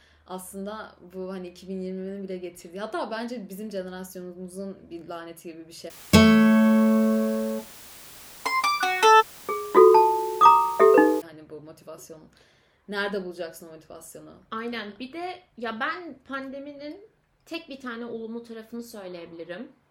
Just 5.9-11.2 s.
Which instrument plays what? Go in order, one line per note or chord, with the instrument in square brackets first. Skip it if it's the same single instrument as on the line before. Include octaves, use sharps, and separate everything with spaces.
[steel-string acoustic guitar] A3 C#5
[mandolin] C6
D6
F#4
A4
[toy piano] G#4
F4 F#4 A4
A5
A#5 D6 D#6
G4 A4 E5
D#4 B4